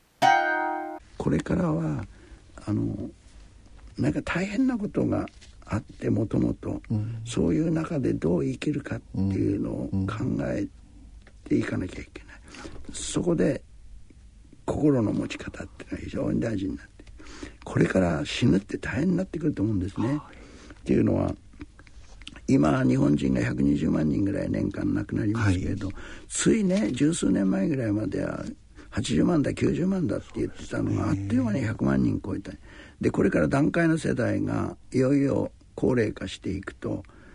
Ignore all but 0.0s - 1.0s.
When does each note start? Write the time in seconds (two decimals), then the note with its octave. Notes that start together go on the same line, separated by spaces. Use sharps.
0.22 D#4 F4 F#5 G5